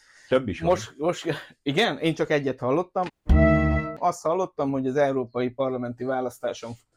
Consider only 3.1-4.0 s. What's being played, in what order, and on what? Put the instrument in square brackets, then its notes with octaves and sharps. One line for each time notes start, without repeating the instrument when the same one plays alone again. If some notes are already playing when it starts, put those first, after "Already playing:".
[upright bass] D2 [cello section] D#3 E5